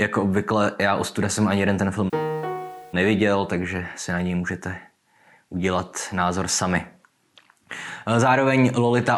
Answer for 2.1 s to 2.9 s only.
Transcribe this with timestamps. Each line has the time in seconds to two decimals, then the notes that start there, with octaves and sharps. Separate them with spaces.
2.13 D#3
2.43 F#4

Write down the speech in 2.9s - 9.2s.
neviděl, takže si na něj můžete udělat názor sami. Zároveň Lolita